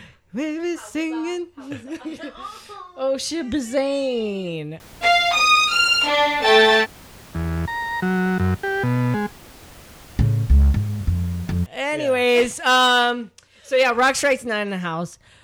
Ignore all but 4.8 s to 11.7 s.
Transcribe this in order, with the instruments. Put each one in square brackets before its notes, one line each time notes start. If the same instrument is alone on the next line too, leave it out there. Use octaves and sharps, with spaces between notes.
[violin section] F5
D#6
F6
D4
A3 G5 A5 A6
[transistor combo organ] E2
A#5
F#3
F#2
G4
B2
G#3
[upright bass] A2 C#3
C#2
G#2
F2
F2